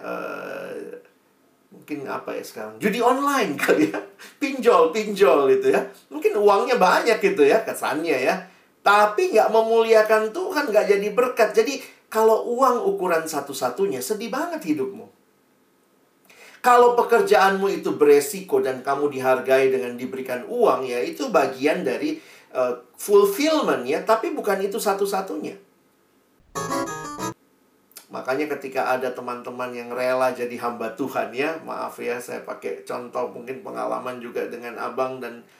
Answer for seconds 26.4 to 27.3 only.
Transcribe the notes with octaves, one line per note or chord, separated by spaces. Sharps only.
A1 G#4 A4 C#5 G#5
C4 C#4 E4 G4 C#5 F5
D#3 G#4
D4
B1 D#4 E4 A4 D#6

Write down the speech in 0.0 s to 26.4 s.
Uh, mungkin apa ya sekarang? Judi online kali ya. Pinjol, pinjol itu ya. Mungkin uangnya banyak gitu ya, kesannya ya. Tapi nggak memuliakan Tuhan, nggak jadi berkat. Jadi kalau uang ukuran satu-satunya, sedih banget hidupmu. Kalau pekerjaanmu itu beresiko dan kamu dihargai dengan diberikan uang ya, itu bagian dari uh, fulfillment ya, tapi bukan itu satu-satunya.